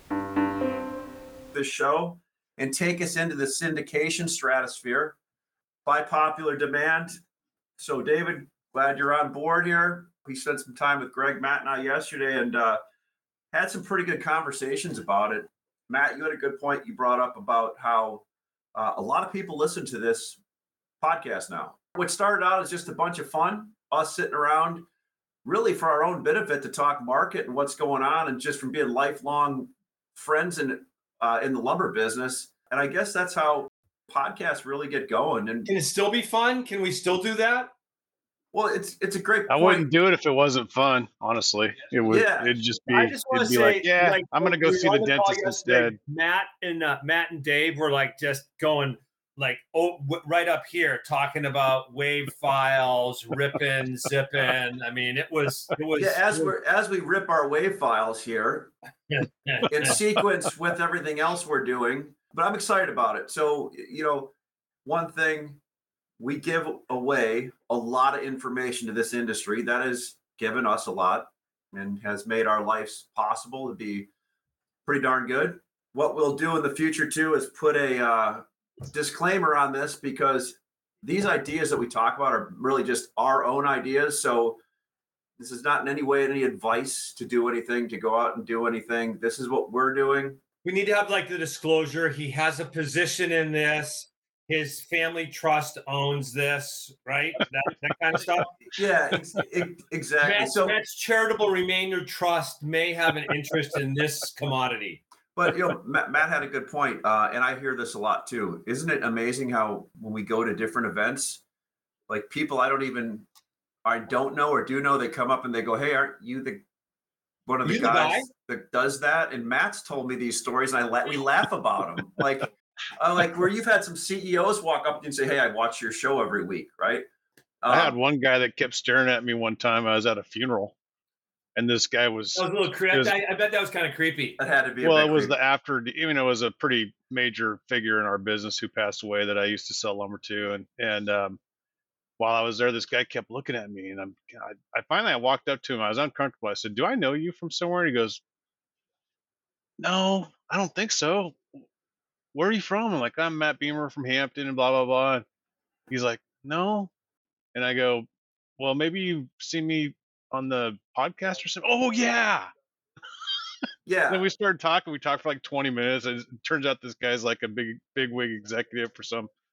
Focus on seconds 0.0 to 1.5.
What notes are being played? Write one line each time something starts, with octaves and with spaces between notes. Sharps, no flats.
G2
G2
C4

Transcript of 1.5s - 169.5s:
this show and take us into the syndication stratosphere by popular demand. So, David, glad you're on board here. We spent some time with Greg, Matt, and I yesterday and uh, had some pretty good conversations about it. Matt, you had a good point you brought up about how uh, a lot of people listen to this podcast now. What started out as just a bunch of fun, us sitting around really for our own benefit to talk market and what's going on, and just from being lifelong friends in uh, in the lumber business. And I guess that's how podcasts really get going. And Can it still be fun? Can we still do that? well, it's it's a great. I point. wouldn't do it if it wasn't fun. Honestly, it would. Yeah. It'd just be. I just want it'd to be say, like, yeah, I'm gonna go see the dentist instead. Matt and uh, Matt and Dave were like just going like oh w- right up here talking about wave files, ripping, zipping. I mean, it was it was Yeah, as we as we rip our wave files here in sequence with everything else we're doing, but I'm excited about it. So, you know, one thing we give away a lot of information to this industry that has given us a lot and has made our lives possible to be pretty darn good. What we'll do in the future too is put a uh, disclaimer on this because these ideas that we talk about are really just our own ideas. So this is not in any way any advice to do anything, to go out and do anything. This is what we're doing. we need to have like the disclosure. He has a position in this. His family trust owns this, right? That, that kind of stuff. Yeah, ex- ex- exactly. Matt's, So, Matt's charitable remainder trust may have an interest in this commodity. But you know, Matt, Matt had a good point, uh, and I hear this a lot too. Isn't it amazing how when we go to different events, like people I don't even, I don't know or do know, they come up and they go, "Hey, aren't you the one of the You the guys guy? that does that?" And Matt's told me these stories, and I let we laugh about them, like. Uh, like where you've had some CEOs walk up to you and say, "Hey, I watch your show every week," right? I had Um, one guy that kept staring at me one time. I was at a funeral, and this guy was. That was a little creepy. Was- I, I bet that was kind of creepy. that had to be. a Well, it was creep. the after. Even it was a pretty major figure in our business who passed away that I used to sell lumber to, and and um, while I was there, this guy kept looking at me, and I'm. I, I finally I walked up to him. I was uncomfortable. I said, "Do I know you from somewhere?" He goes, "No, I don't think so. Where are you from?" I'm like, "I'm Matt Beamer from Hampton," and blah blah blah. And he's like, "No," and I go, "Well, maybe you've seen me on the podcast or something." Oh yeah. yeah. Then we started talking. We talked for like 20 minutes, and it turns out this guy's like a big, big wig executive for some